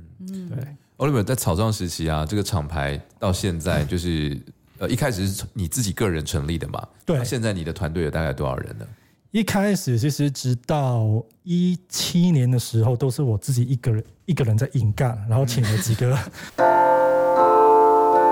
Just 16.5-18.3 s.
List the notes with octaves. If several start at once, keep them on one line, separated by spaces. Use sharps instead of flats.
C3 F3 D4
D3 F3 C4
F3 D4